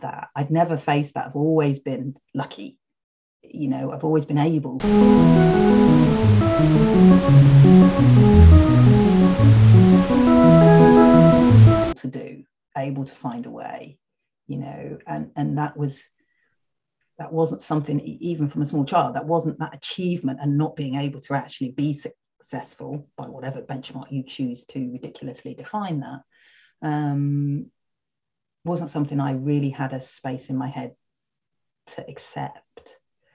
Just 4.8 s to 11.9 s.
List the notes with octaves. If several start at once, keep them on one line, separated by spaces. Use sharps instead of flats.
G#3
B3
E3
F#4
G#3
B3
D#3
A3
G#2
E4
D#3
A3
F#3
C#4
C#3
C#3
F#3
C#4
B2
G#3
E2
D#4
B2
G#3
F#3
C#4
A2
A2
F#3
C#4
B3
E4
E3
G#4
B3
E4
E3
B3
A2
E4